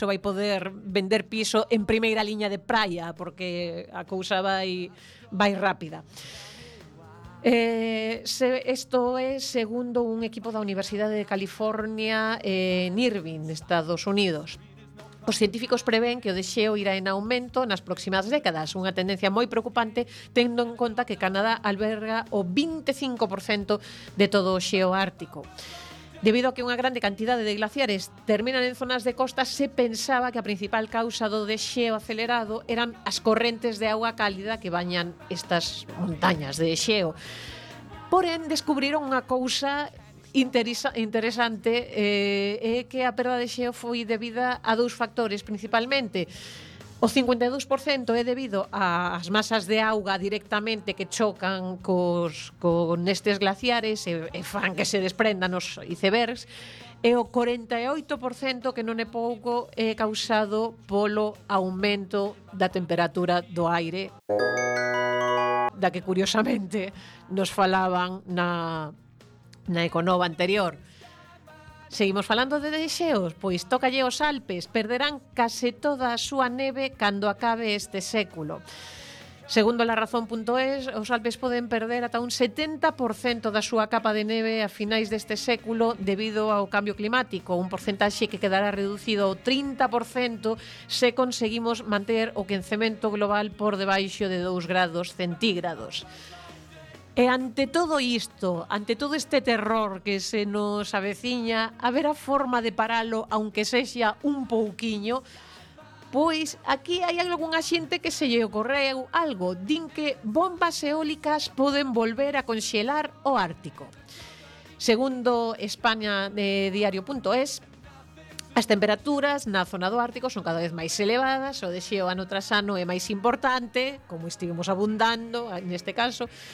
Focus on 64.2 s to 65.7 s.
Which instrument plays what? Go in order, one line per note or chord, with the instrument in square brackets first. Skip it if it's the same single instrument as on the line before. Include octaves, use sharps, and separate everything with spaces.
[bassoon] G#2
[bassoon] B2 [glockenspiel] D#6 G#6
[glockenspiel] G#6 C#7
F#6 B6
B5
B5
C#6
B5
G#5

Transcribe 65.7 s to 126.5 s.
da que curiosamente nos falaban na, na Econova anterior. Seguimos falando de deixeos, pois tócalle os Alpes, perderán case toda a súa neve cando acabe este século. Segundo la razón.es, os Alpes poden perder ata un 70% da súa capa de neve a finais deste século debido ao cambio climático, un porcentaxe que quedará reducido ao 30% se conseguimos manter o quencemento global por debaixo de 2 grados centígrados. E ante todo isto, ante todo este terror que se nos aveciña, haberá forma de paralo, aunque sexa un pouquiño, Pois aquí hai algunha xente que se lle ocorreu algo, din que bombas eólicas poden volver a conxelar o Ártico. Segundo España eh, de diario.es, As temperaturas na zona do Ártico son cada vez máis elevadas, o deseo ano tras ano é máis importante, como estivemos abundando ah, neste caso.